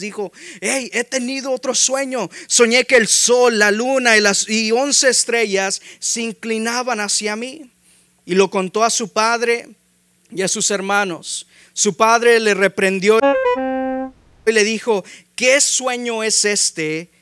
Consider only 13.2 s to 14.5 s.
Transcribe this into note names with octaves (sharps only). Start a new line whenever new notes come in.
C#4
C5
B4
C4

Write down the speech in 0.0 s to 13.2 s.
dijo, hey, he tenido otro sueño. Soñé que el sol, la luna y las y once estrellas se inclinaban hacia mí. Y lo contó a su padre y a sus hermanos. Su padre le reprendió